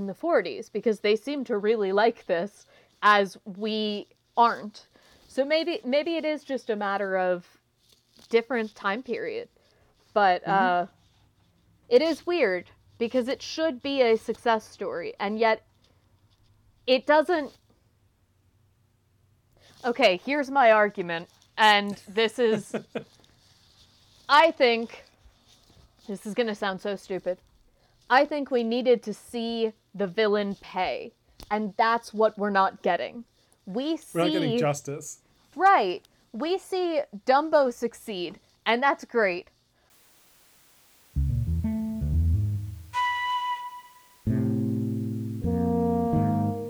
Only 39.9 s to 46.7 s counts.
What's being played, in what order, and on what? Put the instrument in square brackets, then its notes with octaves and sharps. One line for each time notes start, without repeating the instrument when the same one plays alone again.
[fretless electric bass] C#2
A#2
E2
A3
D2
E2
G#2
[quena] B5
[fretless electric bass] A2 C3
[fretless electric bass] F2 [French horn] A#3
[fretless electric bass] G#2 D#3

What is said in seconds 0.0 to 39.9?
in the 40s because they seem to really like this as we aren't so maybe maybe it is just a matter of different time period but uh it is weird because it should be a success story and yet it doesn't okay here's my argument and this is i think this is going to sound so stupid. I think we needed to see the villain pay, and that's what we're not getting. We see we're not getting justice right. We see Dumbo succeed, and that's great.